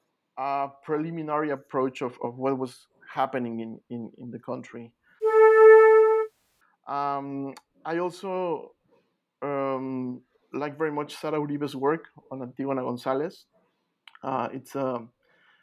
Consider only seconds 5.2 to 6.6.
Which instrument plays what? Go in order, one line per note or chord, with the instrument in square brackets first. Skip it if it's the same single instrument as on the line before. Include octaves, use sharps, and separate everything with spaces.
[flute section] A4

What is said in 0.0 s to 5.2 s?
uh, preliminary approach of, of what was happening in in, in the country.